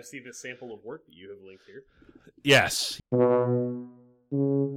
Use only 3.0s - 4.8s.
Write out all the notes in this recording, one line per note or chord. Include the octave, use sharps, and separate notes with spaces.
B2
C#3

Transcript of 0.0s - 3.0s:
see the sample of work that you have linked here. Yes,